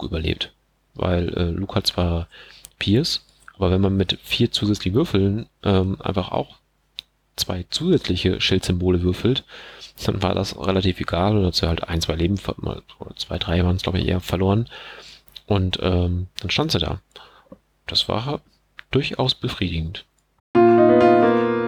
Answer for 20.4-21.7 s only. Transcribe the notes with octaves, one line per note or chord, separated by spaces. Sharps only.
A#2 F4
D#4
B3
F4
A#3